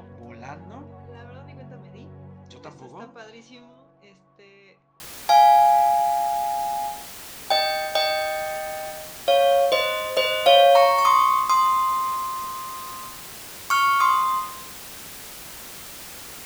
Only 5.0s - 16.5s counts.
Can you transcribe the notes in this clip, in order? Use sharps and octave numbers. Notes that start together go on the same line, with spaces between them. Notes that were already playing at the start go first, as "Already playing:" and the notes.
F5 G#5
D#5 G5
D#5 G5
C#5 F5
C5 D#5
C5 D#5
C#5 F5
A#5 C#6
C#6
C6 D#6
C6 D#6
C#6 F6
C6 D#6